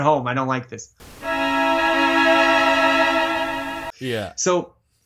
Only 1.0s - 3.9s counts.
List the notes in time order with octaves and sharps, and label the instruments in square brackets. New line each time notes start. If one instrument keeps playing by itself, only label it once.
[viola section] C#4 E4 E5 G#5 A#5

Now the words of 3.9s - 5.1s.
Yeah. So